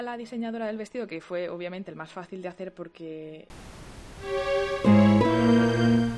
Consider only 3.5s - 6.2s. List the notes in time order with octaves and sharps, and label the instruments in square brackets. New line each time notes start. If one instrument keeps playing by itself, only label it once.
[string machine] G4 C#5
[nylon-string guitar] G#2 G#3 C5 [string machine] E4 C#5
[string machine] A#2 A#3 G6 [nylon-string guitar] E4 B4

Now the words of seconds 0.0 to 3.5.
la diseñadora del vestido que fue obviamente el más fácil de hacer porque